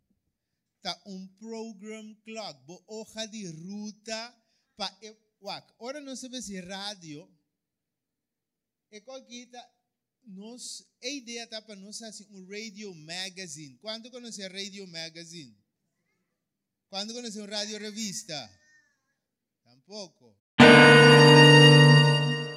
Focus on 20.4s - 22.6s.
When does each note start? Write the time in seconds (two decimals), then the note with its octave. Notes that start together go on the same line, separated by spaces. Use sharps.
20.60 D3 B3 D4 D#4 A#4 B4 A#5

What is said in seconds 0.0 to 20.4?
tá um program clock, bo hoja de ruta para wak. Ora não sabe se rádio é que tá nos a ideia tá para nós assim um radio magazine. Quando conhece radio magazine? Quando conhece um radio revista? Tampouco.